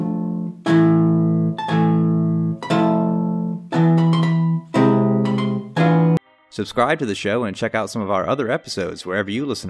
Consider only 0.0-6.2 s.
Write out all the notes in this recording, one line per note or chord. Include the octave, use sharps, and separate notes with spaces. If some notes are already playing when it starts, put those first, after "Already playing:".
Already playing: F3 A3 D4 F4
A2 E3 A3 E4 G#5
A5
A2 E3 A3 G#5
B5
F3 A3 E4 A5
E3 B3 E4 A5
B5
C6
B5
C3 G#3 C4 E4
B5
C6
E3 B3 D4 F4 G#5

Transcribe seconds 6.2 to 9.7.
Subscribe to the show and check out some of our other episodes wherever you listen